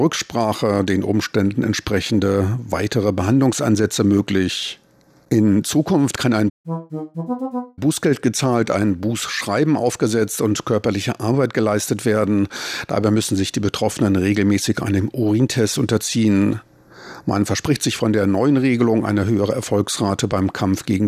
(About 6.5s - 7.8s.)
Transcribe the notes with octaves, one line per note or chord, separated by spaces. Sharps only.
E3
D#3
E3
B3
C4
B3